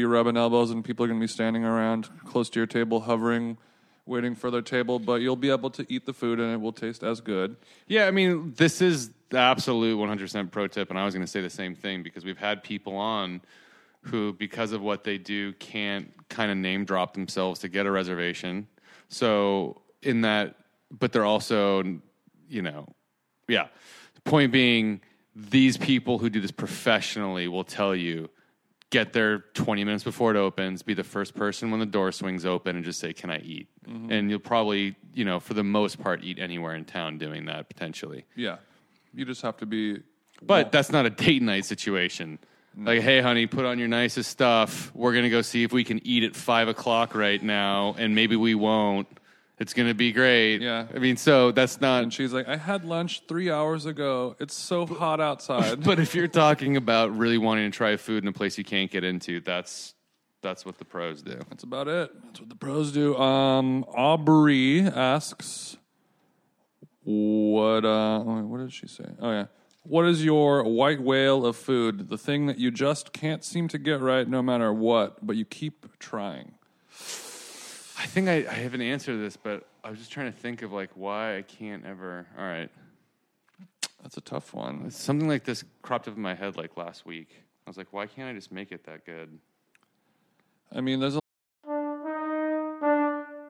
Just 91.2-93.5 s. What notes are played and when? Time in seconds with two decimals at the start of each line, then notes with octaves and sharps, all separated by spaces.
91.66 D4
92.05 D#4
92.82 D4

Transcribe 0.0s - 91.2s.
rubbing elbows, and people are going to be standing around close to your table, hovering, waiting for their table. But you'll be able to eat the food, and it will taste as good. Yeah, I mean, this is the absolute 100% pro tip, and I was going to say the same thing because we've had people on who, because of what they do, can't kind of name drop themselves to get a reservation. So, in that, but they're also, you know, yeah. Point being, these people who do this professionally will tell you get there 20 minutes before it opens, be the first person when the door swings open, and just say, Can I eat? Mm-hmm. And you'll probably, you know, for the most part, eat anywhere in town doing that potentially. Yeah, you just have to be. But that's not a date night situation. Like, hey, honey, put on your nicest stuff. We're going to go see if we can eat at five o'clock right now, and maybe we won't. It's going to be great. Yeah. I mean, so that's not. And she's like, I had lunch three hours ago. It's so hot outside. But if you're talking about really wanting to try food in a place you can't get into, that's that's what the pros do. That's about it. That's what the pros do. Um, Aubrey asks, "What? Uh, what did she say? Oh yeah, what is your white whale of food? The thing that you just can't seem to get right, no matter what, but you keep trying." I think I, I have an answer to this, but I was just trying to think of like why I can't ever. All right, That's a tough one. something like this cropped up in my head like last week. I was like, why can't I just make it that good? I mean, there's a